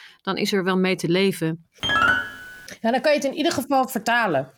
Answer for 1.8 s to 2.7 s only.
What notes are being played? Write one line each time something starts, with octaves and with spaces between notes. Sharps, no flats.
G7
G#6
E6
F6
F#6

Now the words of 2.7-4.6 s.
Ja, dan kan je het in ieder geval vertalen.